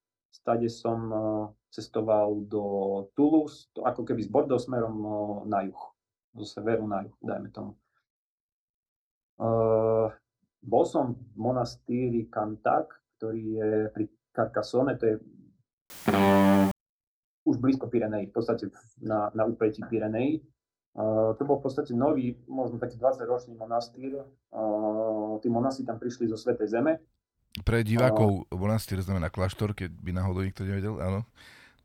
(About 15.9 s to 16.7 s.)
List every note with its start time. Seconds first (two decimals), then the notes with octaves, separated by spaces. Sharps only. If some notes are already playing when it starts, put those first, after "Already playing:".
16.08 G#2
16.13 G2